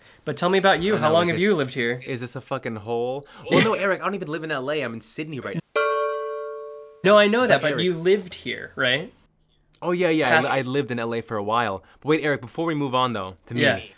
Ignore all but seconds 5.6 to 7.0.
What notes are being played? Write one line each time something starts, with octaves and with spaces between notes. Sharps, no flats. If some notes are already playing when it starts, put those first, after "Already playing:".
A4 D5 C#6 F6